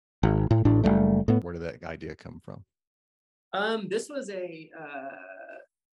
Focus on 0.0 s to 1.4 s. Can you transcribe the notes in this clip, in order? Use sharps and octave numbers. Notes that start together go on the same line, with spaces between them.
G#1
A2
A1 A2 D4
F#1 E2 G3 A3
A2 B3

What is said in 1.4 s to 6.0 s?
Where did that idea come from? Um, this was a uh,